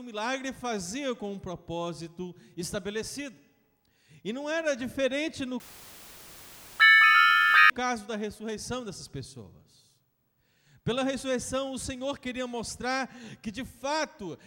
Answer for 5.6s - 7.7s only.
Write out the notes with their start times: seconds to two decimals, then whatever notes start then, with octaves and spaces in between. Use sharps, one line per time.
6.80 E6 G#6 A6 C#7 F#7
7.01 D#6 E6 D#7
7.14 E6 F6
7.54 D#6 G6 G#6 A#6 D7 D#7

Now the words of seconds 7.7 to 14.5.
caso da ressurreição dessas pessoas. Pela ressurreição, o Senhor queria mostrar que de fato